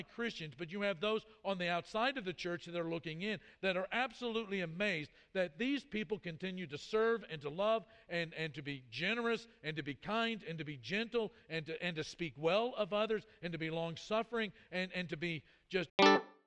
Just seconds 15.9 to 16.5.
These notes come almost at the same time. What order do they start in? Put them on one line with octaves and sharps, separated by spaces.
G3 D4 A4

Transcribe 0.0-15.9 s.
Christians, but you have those on the outside of the church that are looking in that are absolutely amazed that these people continue to serve and to love and, and to be generous and to be kind and to be gentle and to, and to speak well of others and to be long suffering and, and to be just,